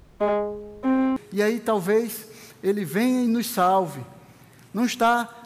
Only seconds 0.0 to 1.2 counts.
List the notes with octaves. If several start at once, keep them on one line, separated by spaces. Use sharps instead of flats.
G#3
C4